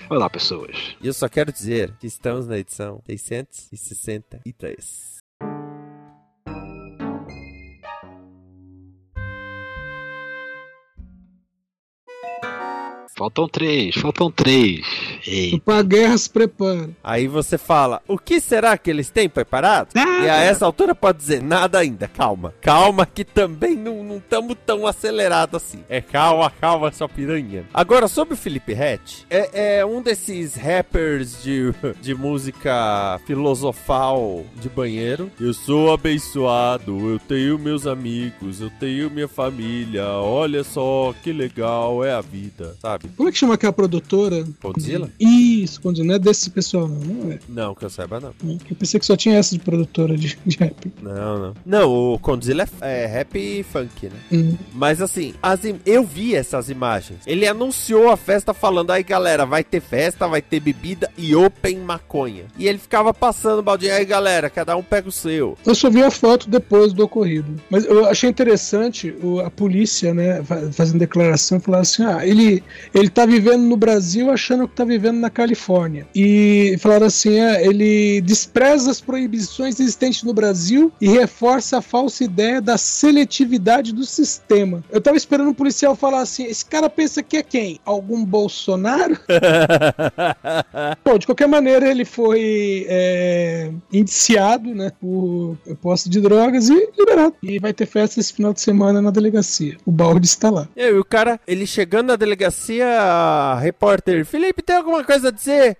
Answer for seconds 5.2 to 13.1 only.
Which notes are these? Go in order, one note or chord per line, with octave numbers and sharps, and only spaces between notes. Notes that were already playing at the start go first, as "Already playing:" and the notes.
D3 G#3
G1 G2 D#3 E6 D#7
G2 D3 D#3 A3 C#4
C#2 F#2 C7 D#7
D5 D#5 G#5 A#5
F#2
G2 C5
D3 A3
F#3 A#3
B4 B5
F5 E7
G#3 B3 D5 D6 E6 F6 G6
C#4 F#4 A#5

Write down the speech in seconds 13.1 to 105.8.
Faltam três, faltam três. Ei. Pra guerra se prepara. Aí você fala, o que será que eles têm preparado? Ah. E a essa altura pode dizer nada ainda, calma. Calma que também não estamos tão acelerados assim. É calma, calma, sua piranha. Agora, sobre o Felipe Hatch, é, é um desses rappers de, de música filosofal de banheiro. Eu sou abençoado, eu tenho meus amigos, eu tenho minha família, olha só que legal é a vida, sabe? Como é que chama aquela produtora? Godzilla? Isso, Godzilla. Não é desse pessoal, não, não é? Não, que eu saiba, não. Eu pensei que só tinha essa de produtora de, de rap. Não, não. Não, o Godzilla é, é rap e funk, né? Uhum. Mas assim, as eu vi essas imagens. Ele anunciou a festa falando, aí galera, vai ter festa, vai ter bebida e open maconha. E ele ficava passando baldinho, aí galera, cada um pega o seu. Eu só vi a foto depois do ocorrido. Mas eu achei interessante a polícia, né, fazendo declaração, falar assim, ah, ele ele tá vivendo no Brasil achando que tá vivendo na Califórnia. E falaram assim: é, ele despreza as proibições existentes no Brasil e reforça a falsa ideia da seletividade do sistema. Eu tava esperando um policial falar assim: esse cara pensa que é quem? Algum Bolsonaro? Bom, de qualquer maneira, ele foi é, indiciado, né, por posse de drogas e liberado. E vai ter festa esse final de semana na delegacia. O balde está lá. E o cara, ele chegando na delegacia, a repórter, Felipe, tem alguma coisa a dizer?